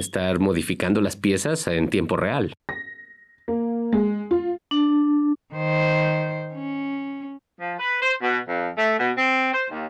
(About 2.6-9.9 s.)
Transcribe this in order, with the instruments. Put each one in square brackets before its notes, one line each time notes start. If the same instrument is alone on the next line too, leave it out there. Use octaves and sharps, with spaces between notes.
[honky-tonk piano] A#6
A#3
G#3
F4
[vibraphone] D4
[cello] D#3 C5
C#4
[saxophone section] F3
B4
C5
B2
F2
A3
B2
C4
C5
D#2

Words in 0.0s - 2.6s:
estar modificando las piezas en tiempo real.